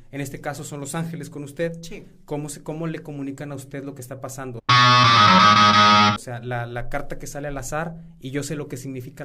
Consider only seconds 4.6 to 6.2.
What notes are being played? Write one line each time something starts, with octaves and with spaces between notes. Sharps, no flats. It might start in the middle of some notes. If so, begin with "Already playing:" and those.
B2
A#2
G#2
F#2
G#2
G#2
G#2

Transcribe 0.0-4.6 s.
En este caso son los ángeles con usted. Sí. ¿Cómo se cómo le comunican a usted lo que está pasando?